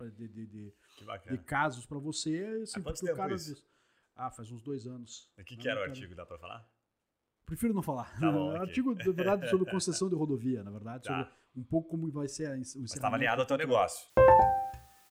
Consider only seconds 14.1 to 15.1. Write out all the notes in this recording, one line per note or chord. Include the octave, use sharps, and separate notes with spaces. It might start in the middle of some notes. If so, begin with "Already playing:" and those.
C5
A5
G5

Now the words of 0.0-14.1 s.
de, de, de, de casos para você. Assim, Há quanto tempo cara, isso? Ah, faz uns dois anos. O que, que era o artigo, dá para falar? Prefiro não falar. Tá bom, Artigo, na verdade, sobre concessão de rodovia, na verdade, Tá. sobre um pouco como vai ser o Estava alinhado ao teu negócio.